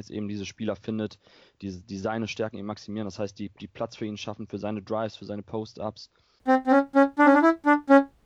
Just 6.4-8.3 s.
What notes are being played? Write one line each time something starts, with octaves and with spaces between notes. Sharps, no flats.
C4
C4
C#4
C#4
D4
C#4
D4
E4
D4
C#4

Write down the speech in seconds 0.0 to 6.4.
jetzt eben diese Spieler findet, die, die seine Stärken eben maximieren. Das heißt, die, die Platz für ihn schaffen, für seine Drives, für seine Post-Ups.